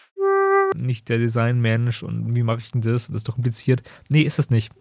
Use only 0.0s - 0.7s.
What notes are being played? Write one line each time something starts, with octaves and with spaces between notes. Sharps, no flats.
G4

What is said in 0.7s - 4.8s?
nicht der Designmensch und wie mache ich denn das? Das ist doch kompliziert. Nee, ist es nicht.